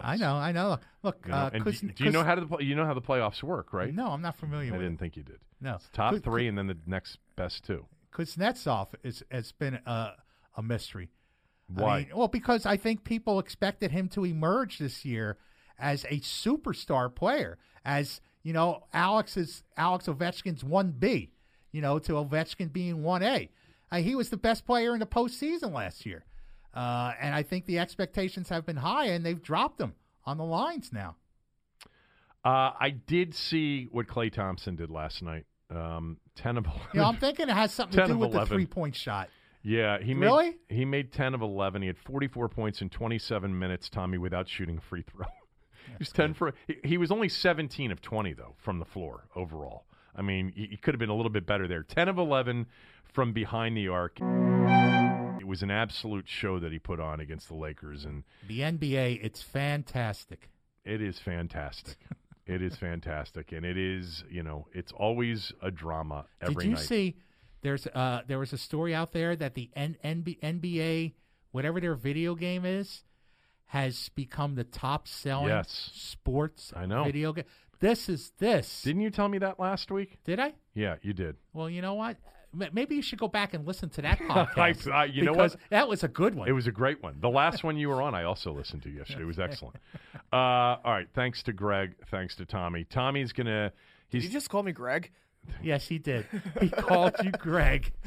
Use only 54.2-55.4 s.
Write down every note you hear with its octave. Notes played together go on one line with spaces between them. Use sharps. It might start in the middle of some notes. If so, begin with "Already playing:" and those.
Already playing: B2 F#3
G5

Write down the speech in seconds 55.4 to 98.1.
It was an absolute show that he put on against the Lakers, and The NBA, it's fantastic. it is fantastic. it is fantastic, and it is you know it's always a drama every Did you night. see? There's uh there was a story out there that the N- NB- NBA whatever their video game is has become the top selling Yes. sports I know. video game. This is this. Didn't you tell me that last week? Did I? Yeah, you did. Well, you know what? Maybe you should go back and listen to that podcast. I- you know what? That was a good one. It was a great one. The last one you were on, I also listened to yesterday. It was excellent. Uh, all right. Thanks to Greg. Thanks to Tommy. Tommy's going to. Did you just call me Greg? Yes, he did. He called you Greg.